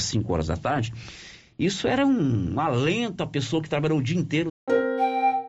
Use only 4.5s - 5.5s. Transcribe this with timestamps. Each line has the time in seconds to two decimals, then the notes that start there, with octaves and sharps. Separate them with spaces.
4.68 C4 A#4
4.99 G5